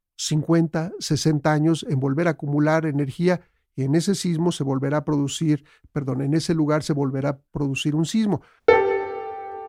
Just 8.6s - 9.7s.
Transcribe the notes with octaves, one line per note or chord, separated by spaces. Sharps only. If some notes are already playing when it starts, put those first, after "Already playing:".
A4
G4